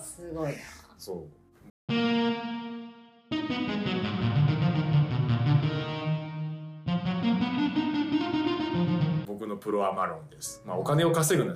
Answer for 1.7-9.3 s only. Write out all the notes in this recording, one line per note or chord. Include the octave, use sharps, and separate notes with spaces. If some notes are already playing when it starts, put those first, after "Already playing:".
A#3
D#4
B3
G#3
F#3
G#2
A#2
D3
D#3
F3
D#3
D3
B2
A#2
D3
D#3
F3
F#3
A#3
B3
D4
D#4
D4
D#4
F4
D#4
F4
D#4
F3
F3
D#3